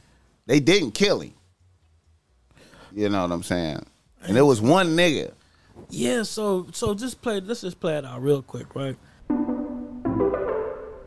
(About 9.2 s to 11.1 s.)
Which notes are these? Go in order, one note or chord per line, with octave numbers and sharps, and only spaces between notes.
B3 D4
B3 D4
B1 A2 F3 C4 E4
G4 B4
B4 D5
A4 C5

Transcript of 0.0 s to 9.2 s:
they didn't kill him. You know what I'm saying? And it was one nigga. Yeah, so so just play. Let's just play it out real quick, right?